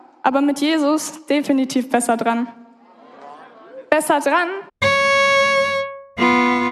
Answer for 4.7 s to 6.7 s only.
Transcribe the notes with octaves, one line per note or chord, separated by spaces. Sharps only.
C#5
B3 F4